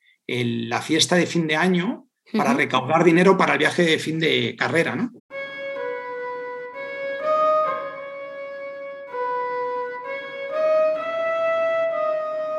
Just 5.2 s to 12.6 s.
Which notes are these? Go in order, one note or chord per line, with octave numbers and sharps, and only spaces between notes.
C#5
B4
C#5
D#5
C#5
B4
C#5
D#5
E5
D#5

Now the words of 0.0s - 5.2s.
el, la fiesta de fin de año para uh -huh. recaudar dinero para el viaje de fin de carrera, ¿no?